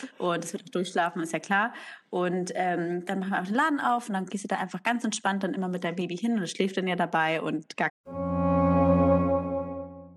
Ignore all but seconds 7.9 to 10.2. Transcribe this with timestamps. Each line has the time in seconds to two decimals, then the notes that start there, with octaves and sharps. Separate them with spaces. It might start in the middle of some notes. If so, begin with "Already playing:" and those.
8.10 F2 C#4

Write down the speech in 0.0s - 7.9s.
Und das wird auch durchschlafen, ist ja klar. Und ähm, dann machen wir den Laden auf und dann gehst du da einfach ganz entspannt dann immer mit deinem Baby hin und es schläft dann ja dabei und gar